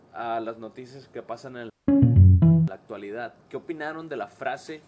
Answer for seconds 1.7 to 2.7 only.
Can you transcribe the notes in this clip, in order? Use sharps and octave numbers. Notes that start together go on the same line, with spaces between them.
C#4
A#2
F#2
E3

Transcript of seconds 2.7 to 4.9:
la actualidad. ¿Qué opinaron de la frase